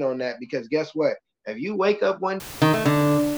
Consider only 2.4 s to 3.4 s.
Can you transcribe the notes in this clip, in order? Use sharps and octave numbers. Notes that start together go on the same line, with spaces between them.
D#3
A3
D3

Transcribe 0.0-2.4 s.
on that because guess what? If you wake up one